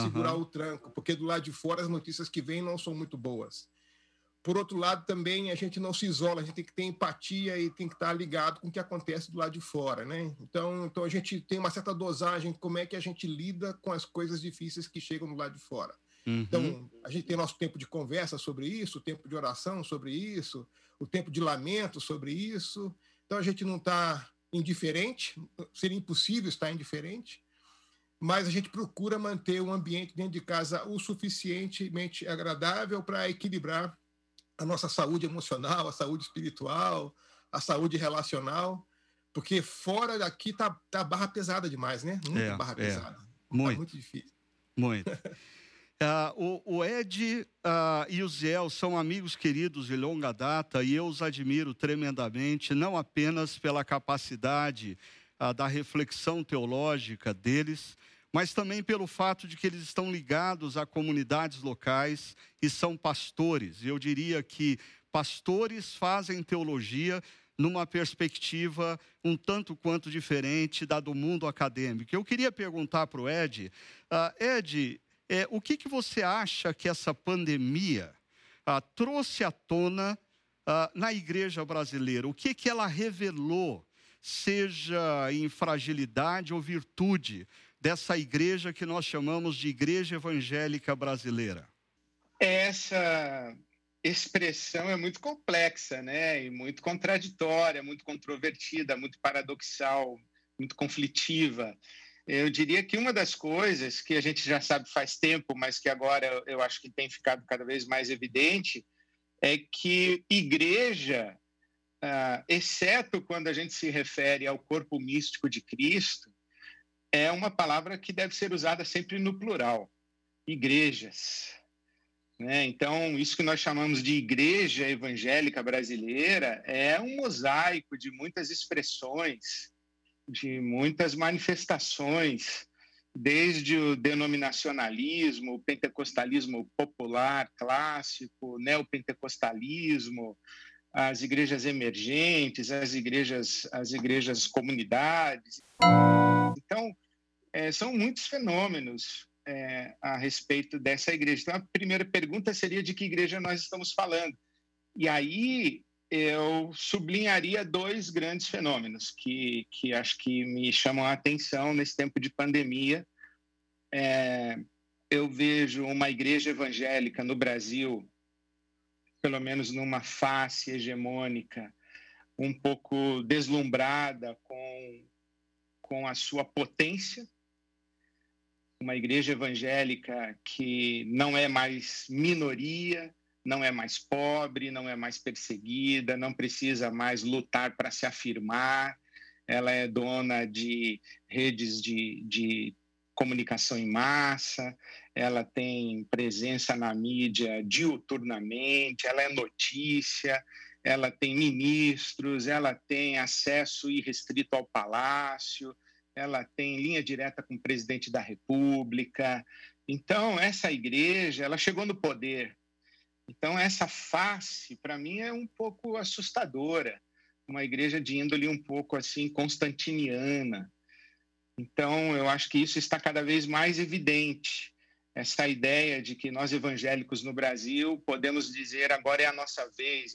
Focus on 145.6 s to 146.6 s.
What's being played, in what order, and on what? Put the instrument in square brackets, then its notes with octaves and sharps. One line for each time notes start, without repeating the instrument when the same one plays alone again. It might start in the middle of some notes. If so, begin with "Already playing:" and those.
[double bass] A#2 F3 [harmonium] D4 F#5 [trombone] B4 [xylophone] F5 B5 E6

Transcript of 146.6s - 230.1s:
Então, é, são muitos fenômenos é, a respeito dessa igreja. Então, a primeira pergunta seria de que igreja nós estamos falando. E aí eu sublinharia dois grandes fenômenos que, que acho que me chamam a atenção nesse tempo de pandemia. É, eu vejo uma igreja evangélica no Brasil, pelo menos numa face hegemônica, um pouco deslumbrada com, com a sua potência, uma igreja evangélica que não é mais minoria, não é mais pobre, não é mais perseguida, não precisa mais lutar para se afirmar. Ela é dona de redes de, de comunicação em massa, ela tem presença na mídia diuturnamente, ela é notícia, ela tem ministros, ela tem acesso irrestrito ao palácio, ela tem linha direta com o presidente da República. Então, essa igreja, ela chegou no poder. Então, essa face, para mim, é um pouco assustadora. Uma igreja de índole um pouco assim, constantiniana. Então, eu acho que isso está cada vez mais evidente. Essa ideia de que nós evangélicos no Brasil podemos dizer agora é a nossa vez.